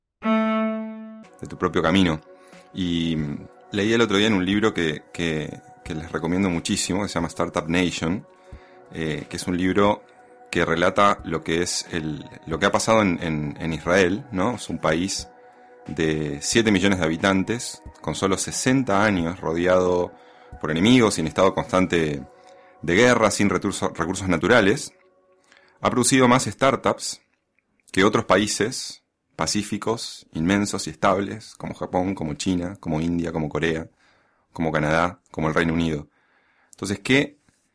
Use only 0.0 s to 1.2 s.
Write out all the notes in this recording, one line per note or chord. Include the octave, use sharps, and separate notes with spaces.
A3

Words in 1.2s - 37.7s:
de tu propio camino. Y leí el otro día en un libro que, que, les recomiendo muchísimo, que se llama Startup Nation, eh, que es un libro que relata lo que es el, lo que ha pasado en, en, Israel, ¿no? Es un país de 7 millones de habitantes, con solo 60 años, rodeado por enemigos y en estado constante de guerra sin recursos, naturales, ha producido más startups que otros países pacíficos, inmensos y estables, como Japón, como China, como India, como Corea, como Canadá, como el Reino Unido. Entonces, ¿qué,